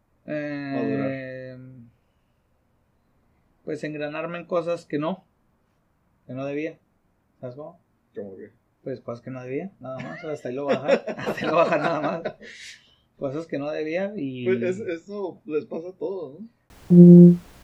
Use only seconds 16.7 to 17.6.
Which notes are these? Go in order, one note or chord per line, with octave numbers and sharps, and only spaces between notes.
F3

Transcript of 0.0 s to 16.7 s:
eh, pues engranarme en cosas que no, que no debía. ¿Sabes cómo? Como que, Pues cosas que no debía, nada más, hasta ahí lo bajar, hasta ahí lo bajar nada más. Cosas que no debía y... pues es- eso les pasa a todos, ¿no?